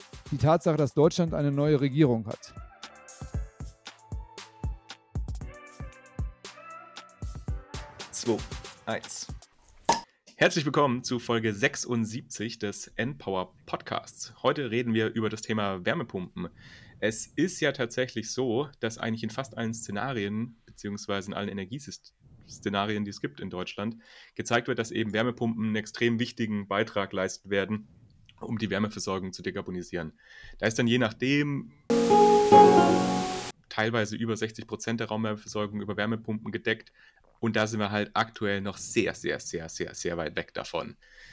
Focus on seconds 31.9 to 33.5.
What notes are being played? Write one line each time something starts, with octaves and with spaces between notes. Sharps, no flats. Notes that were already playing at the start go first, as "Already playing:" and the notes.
Already playing: F3 A#3 C#4
G#4
B2 F#3 A#3 C#4 G#4
F#4
F4
F#4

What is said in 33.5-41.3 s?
teilweise über 60 Prozent der Raumwärmeversorgung über Wärmepumpen gedeckt, und da sind wir halt aktuell noch sehr, sehr, sehr, sehr, sehr weit weg davon.